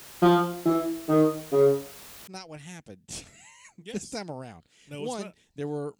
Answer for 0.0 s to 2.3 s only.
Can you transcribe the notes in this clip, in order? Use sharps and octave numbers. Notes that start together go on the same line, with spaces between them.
F3
E3
D#3
C#3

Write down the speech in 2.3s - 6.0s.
not what happened Yes. this time around. No, One, there were